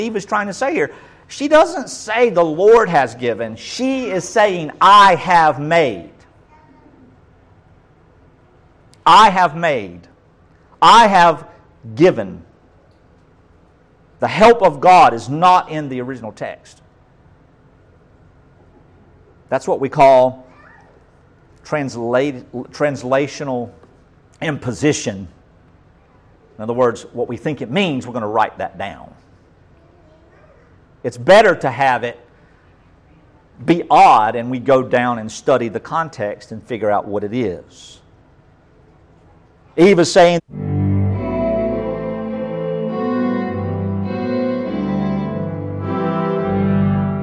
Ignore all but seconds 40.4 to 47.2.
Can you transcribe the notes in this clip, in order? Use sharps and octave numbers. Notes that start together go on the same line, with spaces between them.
G1 G2 D3 G3
A1 A2 F#3 B3 E4
E3 A3 C4
A2 E3 A3 C4
A2 G3 B3 F#4 C5
G2 E3 G3
A2 F#3 B3 F#4 C5
D2 D3 G3 C4 E4
G1 G2 E3
E3 G3 C4 E4 G4
G1 G2 E3 G3